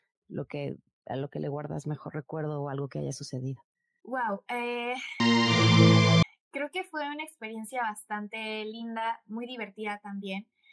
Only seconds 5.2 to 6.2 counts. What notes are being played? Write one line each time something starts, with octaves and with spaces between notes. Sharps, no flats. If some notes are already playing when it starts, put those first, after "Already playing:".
Already playing: A#2 A#5 C6
A2 E3 C6 D6